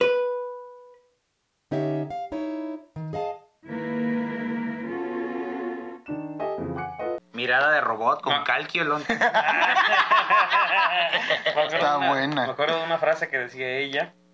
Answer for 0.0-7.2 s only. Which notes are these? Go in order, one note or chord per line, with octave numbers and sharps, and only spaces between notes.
B4
D3 C#4 D#4 G4 C#5 E5
F5
D#4 E4 C#5
D#3
G#4 D#5 F5 A5
D#3 G#3 A#3 E4 A#4 B4
B3 C#4 F4 F#4 A4
D#3 D4 E7
G4 A4 D#5 E5 G#5
F2 C#3 E3
F#5 G#5 D6 F#6 C#7
F4 A4 B4 D#5 F#5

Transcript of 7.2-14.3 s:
Mirada de robot con Me acuerdo Está de una- buena. Me acuerdo de una frase que decía ella